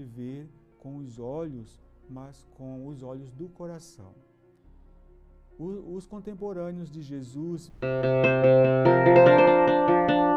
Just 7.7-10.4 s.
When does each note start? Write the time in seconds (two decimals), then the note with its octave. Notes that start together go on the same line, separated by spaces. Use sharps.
7.82 C3
8.03 C3
8.24 C4 C5
8.44 C3
8.64 C4
8.85 F3 A#4
9.06 F3
9.16 C5
9.26 D4 A#4
9.38 C5
9.47 D4
9.67 D4
9.88 F3
10.08 D4